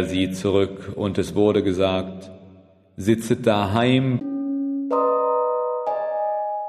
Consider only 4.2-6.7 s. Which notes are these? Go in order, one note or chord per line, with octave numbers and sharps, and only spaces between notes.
C#4
B4 D5 D#5 A#5 C6 D#6
D5 D#5 G#5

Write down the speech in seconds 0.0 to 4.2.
sie zurück, und es wurde gesagt, sitzet daheim